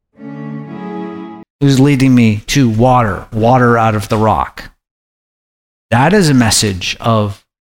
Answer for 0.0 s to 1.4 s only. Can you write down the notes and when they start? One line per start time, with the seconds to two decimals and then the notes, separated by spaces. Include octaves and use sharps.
0.16 D3 A3 C#4
0.66 A2 F#3 C#4 E4 G#4